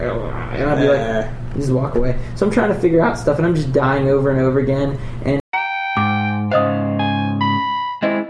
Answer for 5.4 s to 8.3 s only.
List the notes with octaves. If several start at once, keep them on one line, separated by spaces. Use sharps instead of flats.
G5 A#5
G#2 D6
G#2 C#3 C5 D#5 F5 D#6
G#5
B5
G#3 C4 E4 D#5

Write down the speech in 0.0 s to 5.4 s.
"Oh," and I'd be like, just walk away. So I'm trying to figure out stuff, and I'm just dying over and over again. And